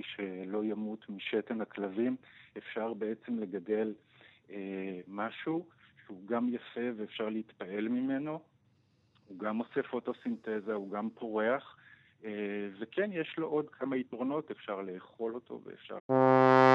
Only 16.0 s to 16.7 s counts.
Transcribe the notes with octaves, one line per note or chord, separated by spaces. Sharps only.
C3